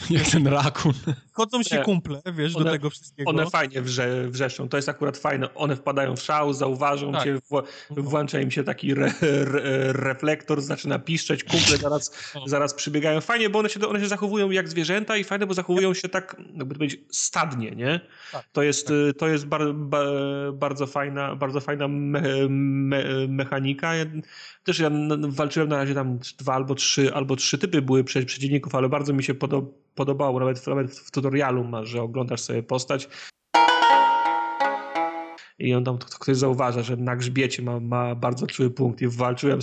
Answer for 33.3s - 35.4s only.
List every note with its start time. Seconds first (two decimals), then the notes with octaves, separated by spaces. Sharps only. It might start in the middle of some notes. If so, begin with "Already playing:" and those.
33.54 E3 A#4
33.68 B4
33.82 A#4
33.90 G#3 C#4
34.25 E3
34.60 G#3 C#4
34.95 E3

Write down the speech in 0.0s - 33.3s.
Jak ten rakun. Chodzą się kumple, wiesz, one, do tego wszystkiego. One fajnie wrze, wrzeszczą, to jest akurat fajne. One wpadają w szał, zauważą tak. cię, w, włącza im się taki re, re, reflektor, zaczyna piszczeć, kumple zaraz, zaraz przybiegają. Fajnie, bo one się, one się zachowują jak zwierzęta i fajne, bo zachowują się tak, jakby to powiedzieć, stadnie, nie? Tak, to jest, tak. to jest bar, bar, bardzo fajna, bardzo fajna me, me, mechanika. Ja, też ja walczyłem na razie tam dwa albo trzy, albo trzy typy były przeciwników, ale bardzo mi się podobało, nawet, nawet w tutorialu masz, że oglądasz sobie postać